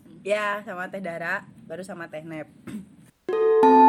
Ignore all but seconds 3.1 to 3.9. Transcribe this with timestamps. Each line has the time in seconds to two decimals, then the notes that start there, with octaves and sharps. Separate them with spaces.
3.29 F#4 A4
3.63 C4 A5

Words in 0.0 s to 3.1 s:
Ya sama Teh Dara, baru sama Teh Nep.